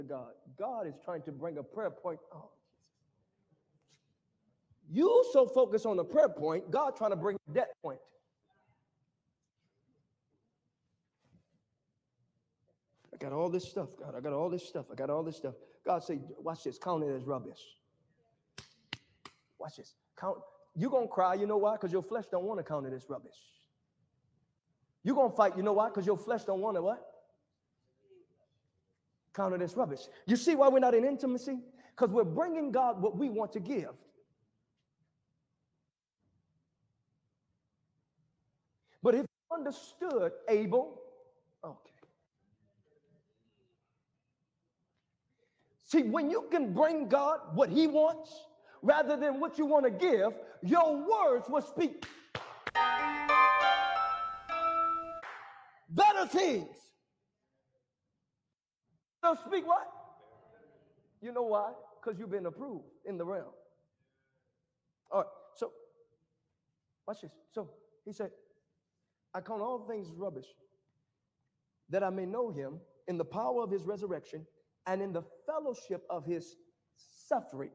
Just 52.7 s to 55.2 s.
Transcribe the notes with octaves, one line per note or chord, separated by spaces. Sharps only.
B3 G#4 G5 A#5
D4
D5 G5 C6 D#6
F4 C#5 F5 G5
E6
E4 E6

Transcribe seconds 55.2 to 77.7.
better things. They'll speak what? You know why? Because you've been approved in the realm. All right, so watch this. So he said, I count all things rubbish that I may know him in the power of his resurrection and in the fellowship of his suffering,